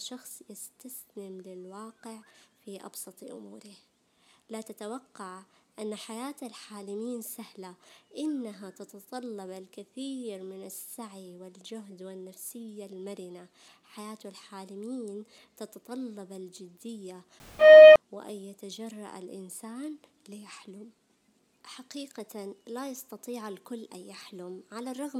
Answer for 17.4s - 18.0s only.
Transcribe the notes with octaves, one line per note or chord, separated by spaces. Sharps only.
D#5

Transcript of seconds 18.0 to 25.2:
وأن يتجرأ الإنسان ليحلم. حقيقة لا يستطيع الكل أن يحلم على الرغم